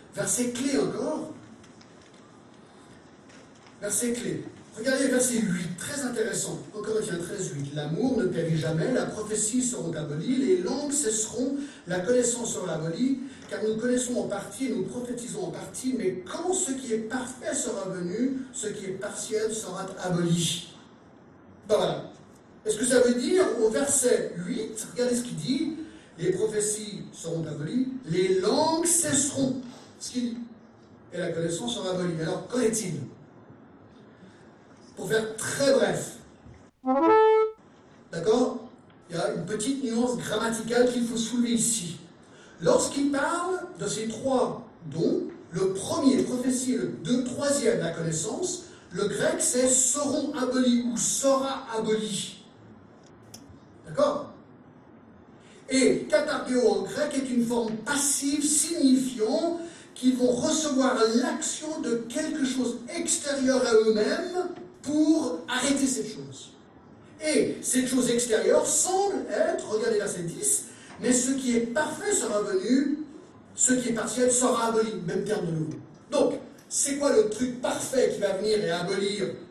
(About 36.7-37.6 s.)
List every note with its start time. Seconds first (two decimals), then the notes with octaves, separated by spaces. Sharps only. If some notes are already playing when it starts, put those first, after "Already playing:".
36.86 C4
36.93 C#4
37.00 E4
37.07 A4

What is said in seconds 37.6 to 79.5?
d'accord? Il y a une petite nuance grammaticale qu'il faut soulever ici. Lorsqu'il parle de ces trois dons, le premier, prophétie, le deux, troisième, la connaissance, le grec c'est seront abolis ou sera aboli. D'accord? Et katargeo en grec est une forme passive signifiant qu'ils vont recevoir l'action de quelque chose extérieur à eux-mêmes pour arrêter cette chose. Et cette chose extérieure semble être, regardez verset 10, mais ce qui est parfait sera venu, ce qui est partiel sera aboli, même terme de nouveau. Donc, c'est quoi le truc parfait qui va venir et abolir